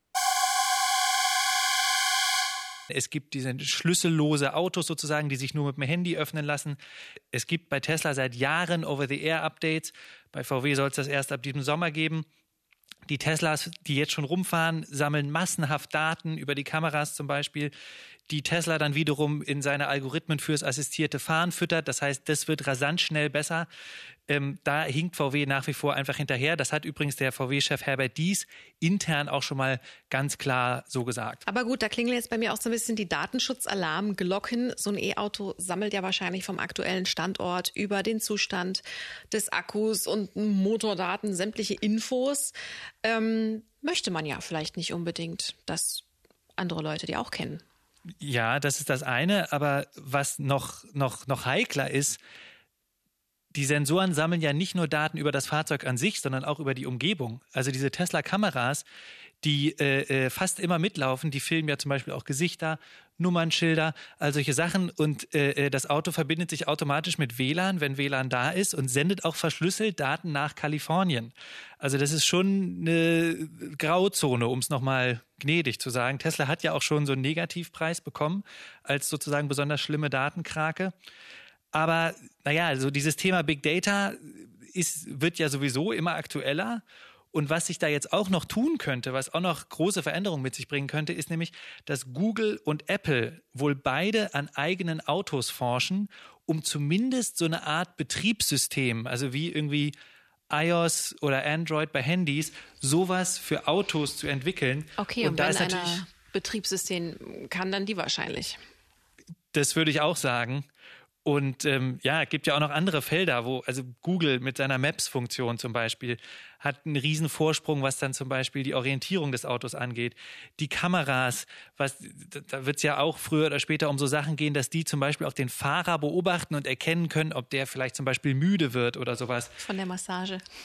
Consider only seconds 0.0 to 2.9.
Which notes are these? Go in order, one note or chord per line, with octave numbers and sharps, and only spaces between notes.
F#5 G5 C6 C#6 G6 G#6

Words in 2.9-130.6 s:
Es gibt diese schlüssellose Autos sozusagen, die sich nur mit dem Handy öffnen lassen. Es gibt bei Tesla seit Jahren Over-the-Air-Updates. Bei VW soll es das erst ab diesem Sommer geben. Die Teslas, die jetzt schon rumfahren, sammeln massenhaft Daten über die Kameras zum Beispiel, die Tesla dann wiederum in seine Algorithmen fürs assistierte Fahren füttert. Das heißt, das wird rasant schnell besser. Ähm, da hinkt VW nach wie vor einfach hinterher. Das hat übrigens der VW-Chef Herbert Dies intern auch schon mal ganz klar so gesagt. Aber gut, da klingeln jetzt bei mir auch so ein bisschen die Datenschutzalarmglocken. So ein E-Auto sammelt ja wahrscheinlich vom aktuellen Standort über den Zustand des Akkus und Motordaten sämtliche Infos. Ähm, möchte man ja vielleicht nicht unbedingt, dass andere Leute die auch kennen. Ja, das ist das eine, aber was noch, noch, noch heikler ist, die Sensoren sammeln ja nicht nur Daten über das Fahrzeug an sich, sondern auch über die Umgebung. Also diese Tesla-Kameras, die äh, äh, fast immer mitlaufen, die filmen ja zum Beispiel auch Gesichter, Nummernschilder, all solche Sachen. Und äh, äh das Auto verbindet sich automatisch mit WLAN, wenn WLAN da ist, und sendet auch verschlüsselt Daten nach Kalifornien. Also das ist schon eine Grauzone, um es nochmal gnädig zu sagen. Tesla hat ja auch schon so einen Negativpreis bekommen als sozusagen besonders schlimme Datenkrake. Aber naja, also dieses Thema Big Data ist, wird ja sowieso immer aktueller. Und was sich da jetzt auch noch tun könnte, was auch noch große Veränderungen mit sich bringen könnte, ist nämlich, dass Google und Apple wohl beide an eigenen Autos forschen, um zumindest so eine Art Betriebssystem, also wie irgendwie iOS oder Android bei Handys, sowas für Autos zu entwickeln. Okay, und, und da ist natürlich Betriebssystem kann dann die wahrscheinlich. Das würde ich auch sagen. Und ähm, ja, gibt ja auch noch andere Felder, wo, also Google mit seiner Maps-Funktion zum Beispiel hat einen riesen Vorsprung, was dann zum Beispiel die Orientierung des Autos angeht. Die Kameras, was da wird es ja auch früher oder später um so Sachen gehen, dass die zum Beispiel auch den Fahrer beobachten und erkennen können, ob der vielleicht zum Beispiel müde wird oder sowas. Von der Massage.